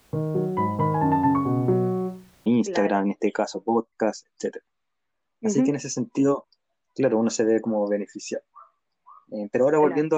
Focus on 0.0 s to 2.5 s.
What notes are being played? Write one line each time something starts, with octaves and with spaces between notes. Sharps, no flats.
D#3
F#3
G#2 B5
D#3 B5
G#5
F#2 A5
A5
C#3 A5
C#6
B2
F#3